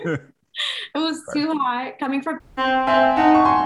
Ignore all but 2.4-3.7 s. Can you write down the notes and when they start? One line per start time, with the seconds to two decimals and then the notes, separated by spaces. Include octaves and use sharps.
2.58 C4
2.87 C4 E5 G#5
3.16 D#4 F#5 A5
3.35 C#6
3.45 G#5 C6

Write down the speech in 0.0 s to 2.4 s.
It was too hot coming from